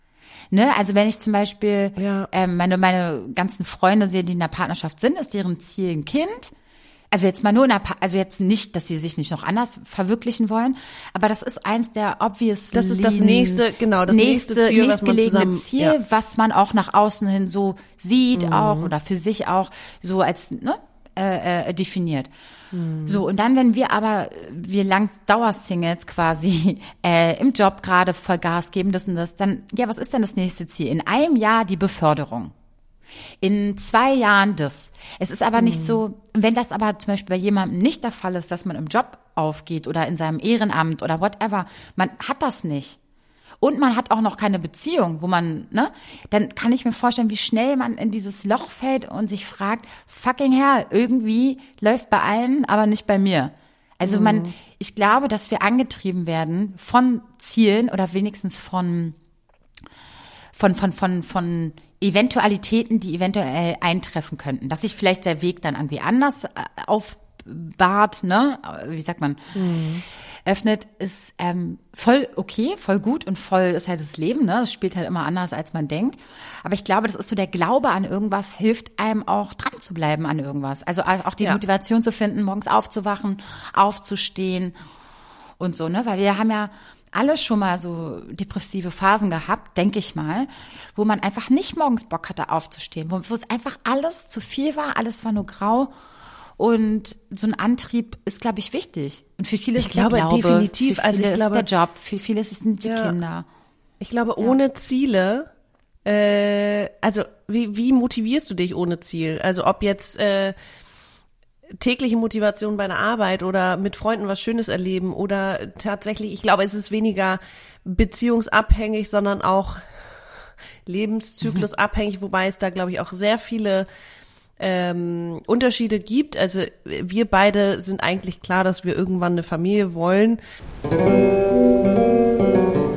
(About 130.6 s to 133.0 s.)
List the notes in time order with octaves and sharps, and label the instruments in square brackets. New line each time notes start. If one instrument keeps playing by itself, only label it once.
[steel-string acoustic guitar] D3
E3
F#3
[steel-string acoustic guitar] G3 [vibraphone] B3 F#4 B4
[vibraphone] B3 F#4 B4
[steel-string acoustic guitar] G3
[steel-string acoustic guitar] A#3 [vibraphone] B3 F#4 B4
[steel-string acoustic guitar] G3 [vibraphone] B3 F#4 B4
[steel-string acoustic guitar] F#3
D3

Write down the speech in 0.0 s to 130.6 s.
Ne? Also wenn ich zum Beispiel Ja. ähm, meine, meine ganzen Freunde sehe, die in der Partnerschaft sind, ist deren Ziel ein Kind. Also jetzt mal nur in der, pa also jetzt nicht, dass sie sich nicht noch anders verwirklichen wollen, aber das ist eins der obvious Das ist das nächste- genau, das nächste Ziel, was man nächstgelegene zusammen- Ziel, ja. was man auch nach außen hin so sieht Mhm. auch oder für sich auch so als ne, äh, äh, definiert. Mhm. So, und dann, wenn wir aber, wir lang Dauersingles quasi äh, im Job gerade voll Gas geben, das und das, dann, ja, was ist denn das nächste Ziel? In einem Jahr die Beförderung. In zwei Jahren das. Es ist aber nicht so, wenn das aber zum Beispiel bei jemandem nicht der Fall ist, dass man im Job aufgeht oder in seinem Ehrenamt oder whatever, man hat das nicht. Und man hat auch noch keine Beziehung, wo man, ne, dann kann ich mir vorstellen, wie schnell man in dieses Loch fällt und sich fragt, fucking hell, irgendwie läuft bei allen, aber nicht bei mir. Also man, ich glaube, dass wir angetrieben werden von Zielen oder wenigstens von von, von, von, von Eventualitäten, die eventuell eintreffen könnten. Dass sich vielleicht der Weg dann irgendwie anders äh, aufbahrt, ne? Wie sagt man? Öffnet, ist ähm, voll okay, voll gut und voll ist halt das Leben, ne? Das spielt halt immer anders, als man denkt. Aber ich glaube, das ist so der Glaube an irgendwas, hilft einem auch dran zu bleiben an irgendwas. Also auch die Ja. Motivation zu finden, morgens aufzuwachen, aufzustehen und so, ne? Weil wir haben ja alle schon mal so depressive Phasen gehabt, denke ich mal, wo man einfach nicht morgens Bock hatte aufzustehen, wo, wo es einfach alles zu viel war, alles war nur grau. Und so ein Antrieb ist, glaube ich, wichtig. Und für viele Ich ist es der glaube, Glaube, definitiv. Für Also viele ich glaube- ist es der Job, für viele sind die Ja. Kinder. Ich glaube, ohne Ziele, äh, also wie, wie motivierst du dich ohne Ziel? Also ob jetzt äh, tägliche Motivation bei der Arbeit oder mit Freunden was Schönes erleben oder tatsächlich, ich glaube, es ist weniger beziehungsabhängig, sondern auch lebenszyklusabhängig, wobei es da, glaube ich, auch sehr viele ähm, Unterschiede gibt. Also wir beide sind eigentlich klar, dass wir irgendwann eine Familie wollen.